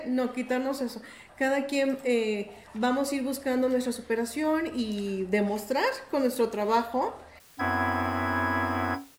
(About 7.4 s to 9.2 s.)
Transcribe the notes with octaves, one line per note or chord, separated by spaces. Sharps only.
F#2 B3 C4 E4 G#6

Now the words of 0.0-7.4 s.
No, quitarnos eso. Cada quien eh, vamos a ir buscando nuestra superación y demostrar con nuestro trabajo